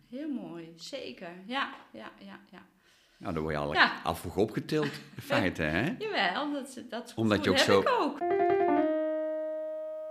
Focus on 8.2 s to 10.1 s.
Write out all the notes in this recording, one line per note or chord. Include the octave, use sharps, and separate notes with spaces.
F4
G4
F4
G4
F4
D4
D#4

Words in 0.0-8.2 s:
heel mooi, zeker. Ja, ja, ja, ja. Nou, daar word je al Ja. al vroeg opgetild, in feite, hè? Jawel, dat, dat Omdat je ook zo, heb ik ook.